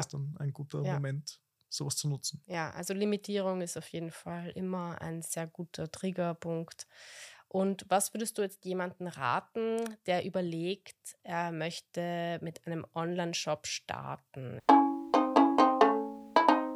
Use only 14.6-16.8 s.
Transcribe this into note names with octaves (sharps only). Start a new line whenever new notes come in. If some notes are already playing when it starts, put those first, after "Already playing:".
C#4 E4
C4 D#4
C#4 E4
C4 D#4
A3 C#4
E4
C4 D#4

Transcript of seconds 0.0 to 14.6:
ist dann ein guter ja. Moment, sowas zu nutzen. Ja, also Limitierung ist auf jeden Fall immer ein sehr guter Triggerpunkt. Und was würdest du jetzt jemanden raten, der überlegt, er möchte mit einem Online-Shop starten?